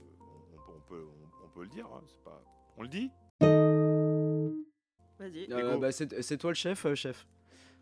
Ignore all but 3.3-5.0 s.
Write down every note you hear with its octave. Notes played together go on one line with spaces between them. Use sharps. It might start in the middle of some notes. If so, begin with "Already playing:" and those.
D#3 D#4 A4 D#5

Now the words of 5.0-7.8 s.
Vas-y. euh, bah, c'est c'est toi le chef, euh, chef?